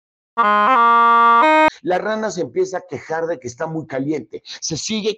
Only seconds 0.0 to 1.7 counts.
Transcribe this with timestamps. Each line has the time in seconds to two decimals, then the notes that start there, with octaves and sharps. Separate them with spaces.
0.38 A#3
0.43 G#3
0.67 C4
0.75 A#3
1.42 D#4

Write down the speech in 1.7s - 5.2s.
La rana se empieza a quejar de que está muy caliente. Se sigue